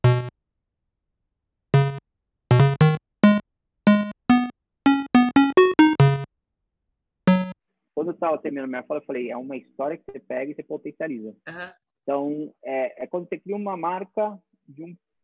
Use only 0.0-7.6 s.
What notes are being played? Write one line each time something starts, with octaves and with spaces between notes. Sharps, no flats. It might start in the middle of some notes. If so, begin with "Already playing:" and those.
B2
C#3
B2
C#3
D#3
G#3
G#3
B3
C#4
B3
C#4
F#4
D#4
C#3
F#3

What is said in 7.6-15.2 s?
Quando eu estava terminando minha fala, eu falei, é uma história que você pega e você potencializa. Uhum. Então, é, é quando você cria uma marca de um